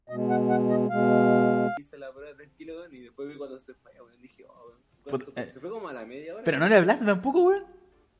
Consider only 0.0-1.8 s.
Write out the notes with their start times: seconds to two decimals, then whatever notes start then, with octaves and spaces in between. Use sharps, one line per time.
0.10 B2 G#3 D#5
0.30 F#5
0.50 F#5
0.70 D#5
0.90 B2 G#3 F5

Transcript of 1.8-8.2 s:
hice la prueba tranquilo, weón. Y después vi cuando se fue, weón. Dije, oh, weón. ¿Cuánto Puta, fue? eh. Se fue como a la media hora. Pero no le hablaste tampoco, weón.